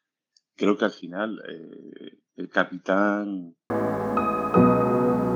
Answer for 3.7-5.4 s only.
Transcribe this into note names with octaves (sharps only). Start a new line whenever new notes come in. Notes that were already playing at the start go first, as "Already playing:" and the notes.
Already playing: A1 A2 G#3 B3
D#6
C#2 B2 F#3 B3 D#6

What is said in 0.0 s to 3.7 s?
creo que al final eh, el capitán